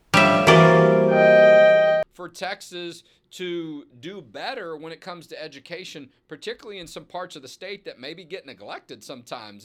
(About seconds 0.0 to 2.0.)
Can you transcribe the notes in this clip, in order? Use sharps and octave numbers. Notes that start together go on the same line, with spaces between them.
D2 F3 G3 C#5 E5
E3 G3 A#3 C4 F#4 A#4 D5
D#5 G5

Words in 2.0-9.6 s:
for Texas to do better when it comes to education, particularly in some parts of the state that maybe get neglected sometimes.